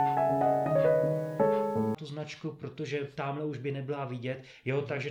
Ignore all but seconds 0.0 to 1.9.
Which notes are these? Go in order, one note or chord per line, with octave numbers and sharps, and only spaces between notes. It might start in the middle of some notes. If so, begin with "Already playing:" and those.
Already playing: C#3 F#5 A5
E5 G#5
C#3
D#5 F#5
D#3 D#5
C#5
B4 D#5
D#3
G#3 A4 C#5
A2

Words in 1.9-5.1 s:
tu značku, protože tamhle už by nebyla vidět. Jo, takže